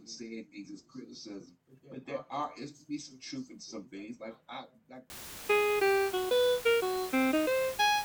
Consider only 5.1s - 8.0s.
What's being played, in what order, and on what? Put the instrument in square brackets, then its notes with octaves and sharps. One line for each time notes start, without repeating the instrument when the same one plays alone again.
[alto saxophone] G#4
G4
F#4
B4
A#4
F#4
C4
D#4
C5
G#5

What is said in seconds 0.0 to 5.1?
and said things as criticism. But there are is to be some truth in some things. Like I like